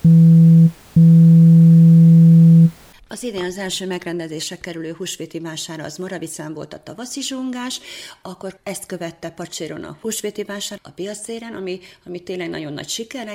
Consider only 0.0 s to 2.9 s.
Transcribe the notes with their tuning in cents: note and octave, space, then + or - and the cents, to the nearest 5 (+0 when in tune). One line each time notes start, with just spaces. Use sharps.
E3 +0
E3 +5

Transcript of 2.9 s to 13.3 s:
Az idén az első megrendezésre kerülő húsvéti vásár az Moravicán volt a tavaszi zsungás, akkor ezt követte Pacséron a húsvéti vásár a Biaszéren, ami, ami tényleg nagyon nagy sikerre